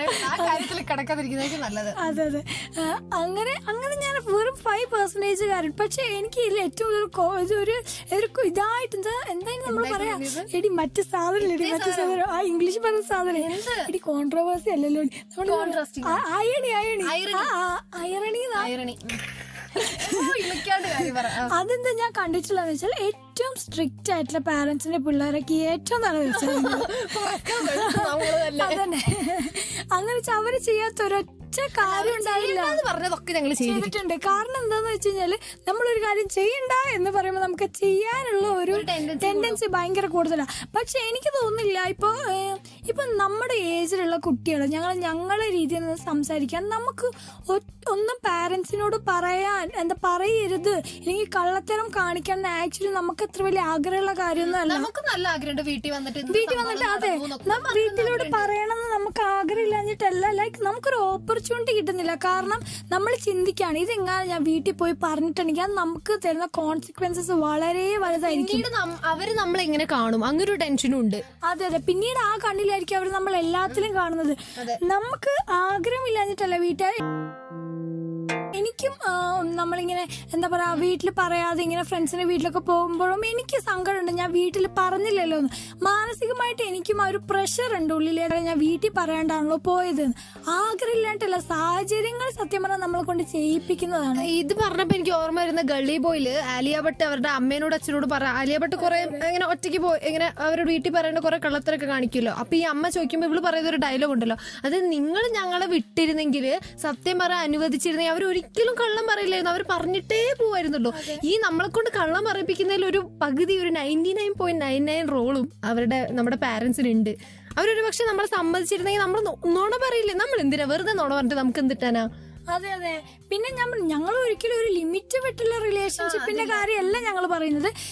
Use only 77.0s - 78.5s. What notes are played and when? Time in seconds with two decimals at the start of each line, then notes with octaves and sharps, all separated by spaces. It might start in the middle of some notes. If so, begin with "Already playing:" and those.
Already playing: D#3 F3 A3 C4
77.51 E3
78.29 C3 F3 A#3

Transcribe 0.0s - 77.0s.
ആ കാര്യത്തിൽ കിടക്കാതിരിക്കുന്നതായിരിക്കും നല്ലത്. അതെ അതെ. അങ്ങനെ അങ്ങനെ ഞാൻ വെറും ഫൈവ് പെർസെന്റേജ് കാരണം പക്ഷെ എനിക്ക് ഇതിൽ ഏറ്റവും ഒരു ഒരു ഒരു ഇതായിട്ട് എന്താ എന്തായാലും നമ്മൾ പറയാ? എടി മറ്റു സാധനം എടി മറ്റു സാധനം. ആ ഇംഗ്ലീഷ് പറഞ്ഞ സാധനം. എടി കോൺട്രവേഴ്സി അല്ലല്ലോ. അയണി അയണി അയറണി അയറണി കാര്യം അതെന്താ ഞാൻ കണ്ടിട്ടുള്ളതെന്ന് വെച്ചാൽ ഏറ്റവും സ്ട്രിക്റ്റ് ആയിട്ടുള്ള പാരന്റ്സിന്റെ പിള്ളേരൊക്കെ ഏറ്റവും നല്ല വ്യവസായം അങ്ങനെ വെച്ചാൽ അവർ ചെയ്യാത്ത ഒരൊറ്റ കാര്യം ഉണ്ടാവില്ല പറഞ്ഞതൊക്കെ ഞങ്ങൾ ചെയ്തിട്ടുണ്ട്. കാരണം എന്താന്ന് വെച്ച് കഴിഞ്ഞാൽ നമ്മളൊരു കാര്യം ചെയ്യണ്ട എന്ന് പറയുമ്പോൾ നമുക്ക് ചെയ്യാനുള്ള ഒരു ടെൻഡൻസി ഭയങ്കര കൂടുതലാണ് പക്ഷെ എനിക്ക് തോന്നുന്നില്ല. ഇപ്പൊ ഇപ്പൊ നമ്മുടെ ഏജിലുള്ള കുട്ടികൾ ഞങ്ങൾ ഞങ്ങളെ രീതിയിൽ നിന്ന് സംസാരിക്കാൻ നമുക്ക് ഒന്നും പാരന്റ്സിനോട് പറയാൻ എന്താ പറയരുത്. അല്ലെങ്കിൽ കള്ളത്തരം കാണിക്കാൻ ആക്ച്വലി നമുക്ക് അത്ര വലിയ ആഗ്രഹമുള്ള കാര്യമൊന്നും അല്ല. നമുക്ക് നല്ല ആഗ്രഹമുണ്ട് വീട്ടിൽ വന്നിട്ട് വീട്ടിൽ വന്നിട്ട് അതെ. വീട്ടിലോട് പറയണമെന്ന് നമുക്ക് ആഗ്രഹമില്ലാഞ്ഞിട്ടല്ല. ലൈക്ക് നമുക്കൊരു ഓപ്പർച്യൂണിറ്റി കിട്ടുന്നില്ല. കാരണം നമ്മൾ ചിന്തിക്കുകയാണ് ഇതെങ്ങനെ ഞാൻ വീട്ടിൽ പോയി പറഞ്ഞിട്ടുണ്ടെങ്കിൽ അത് നമുക്ക് തരുന്ന കോൺസിക്വൻസസ് വളരെ വലുതായിരിക്കും. അവർ നമ്മളെ എങ്ങനെ കാണും. അങ്ങനെ ഒരു ടെൻഷനും ഉണ്ട്. അതെ അതെ. പിന്നീട് ആ കണ്ണിലായിരിക്കും അവർ നമ്മൾ എല്ലാത്തിലും കാണുന്നത്. നമുക്ക് ആഗ്രഹമില്ലാഞ്ഞിട്ടല്ല വീട്ടുകാർ.